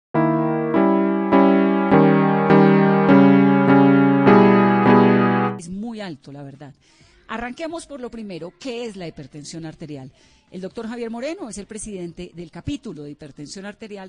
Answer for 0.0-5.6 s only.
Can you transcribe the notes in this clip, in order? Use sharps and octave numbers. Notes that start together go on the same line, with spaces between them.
D#3 A#3 E4
G3 C#4 E4
G3 C#4 E4
D#3 G3 C#4
D#3 G3 C#4
C#3 G3 C#4
C#3 G3 C#4
B2 G3 B3 E4 G#4
B2 G3 B3 E4 G#4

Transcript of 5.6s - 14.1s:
es muy alto, la verdad. Arranquemos por lo primero, ¿qué es la hipertensión arterial? El doctor Javier Moreno es el presidente del capítulo de hipertensión arterial